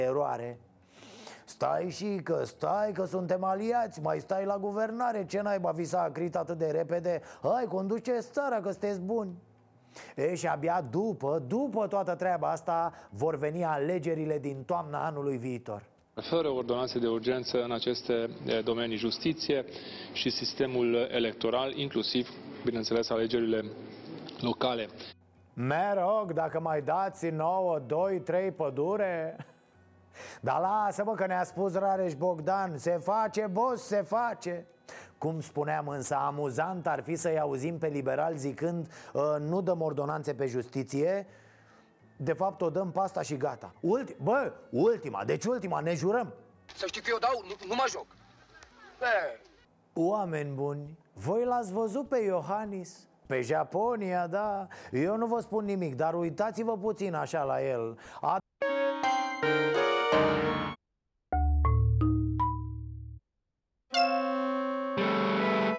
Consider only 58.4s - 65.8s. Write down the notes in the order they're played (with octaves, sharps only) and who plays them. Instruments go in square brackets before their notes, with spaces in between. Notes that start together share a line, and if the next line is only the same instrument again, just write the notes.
[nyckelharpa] C#4 D#4 [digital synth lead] C#5
[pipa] C4 [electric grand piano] G5 [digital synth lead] C7
[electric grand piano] D3 D#4 [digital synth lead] A#4 [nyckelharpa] C5 G5
[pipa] B3 [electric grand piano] F4 G#4 C#5 [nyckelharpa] D5 F#5
[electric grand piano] C#2 F#2 D3 [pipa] G#3 D#4
[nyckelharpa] A#3 C#6
[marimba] D2
A2
D#4
B5
[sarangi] C4 [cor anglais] C#5 [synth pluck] F5 E7
[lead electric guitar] G3 A3
[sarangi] B4 [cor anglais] E5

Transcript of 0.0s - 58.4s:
eroare Stai și că stai că suntem aliați Mai stai la guvernare Ce naiba vi s-a acrit atât de repede? Hai, conduceți țara că sunteți buni. E, și abia după, după toată treaba asta Vor veni alegerile din toamna anului viitor. Fără ordonanțe de urgență în aceste domenii justiție și sistemul electoral, inclusiv, bineînțeles, alegerile locale. Mă rog, dacă mai dați 9, 2, 3 pădure... Dar lasă-mă că ne-a spus Rareș Bogdan Se face, boss, se face cum spuneam însă, amuzant ar fi să-i auzim pe liberal zicând uh, Nu dăm ordonanțe pe justiție De fapt o dăm pasta și gata Ulti- Bă, ultima, deci ultima, ne jurăm Să știi că eu dau, nu, nu mă joc Be. Oameni buni, voi l-ați văzut pe Iohannis? Pe Japonia, da Eu nu vă spun nimic, dar uitați-vă puțin așa la el A